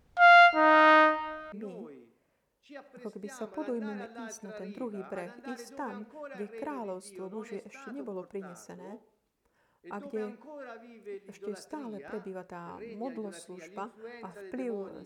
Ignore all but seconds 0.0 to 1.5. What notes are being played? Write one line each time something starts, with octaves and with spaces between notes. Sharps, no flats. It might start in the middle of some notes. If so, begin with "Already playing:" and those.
F5
D#4